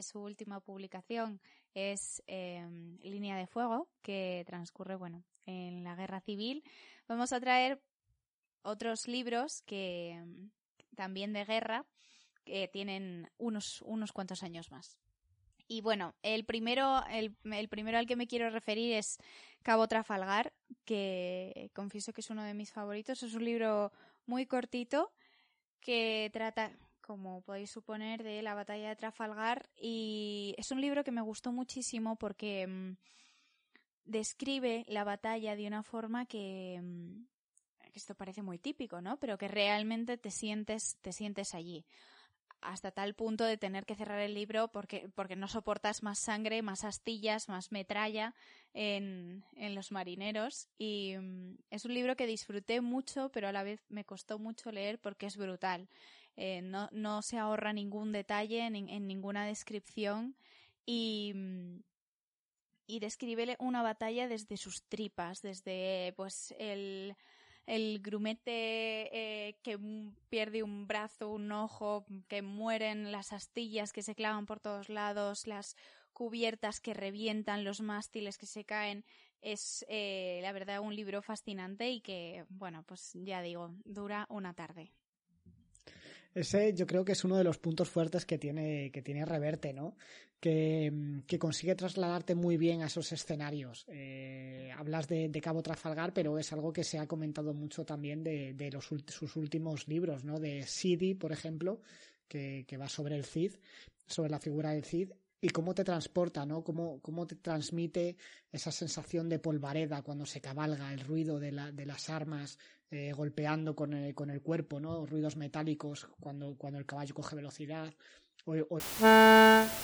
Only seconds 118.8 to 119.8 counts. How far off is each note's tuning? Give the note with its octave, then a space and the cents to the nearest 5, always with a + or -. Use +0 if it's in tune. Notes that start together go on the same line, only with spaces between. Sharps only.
A3 +5